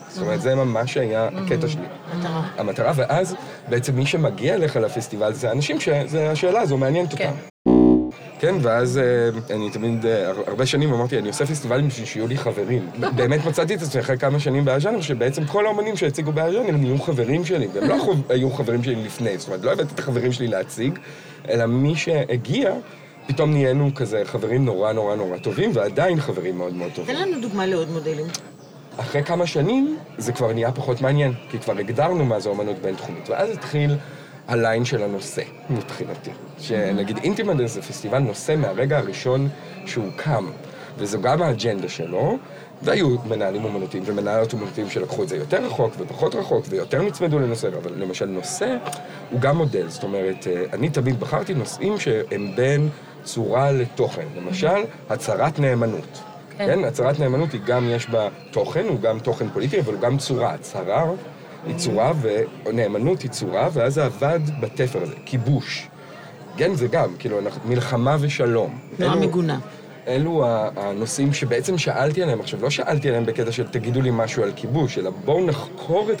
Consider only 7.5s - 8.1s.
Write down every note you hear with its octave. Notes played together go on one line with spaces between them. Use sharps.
B1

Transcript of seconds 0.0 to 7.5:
זאת אומרת, זה ממש היה הקטע שלי. המטרה, ואז בעצם מי שמגיע אליך לפסטיבל זה אנשים שהשאלה הזו מעניינת אותם.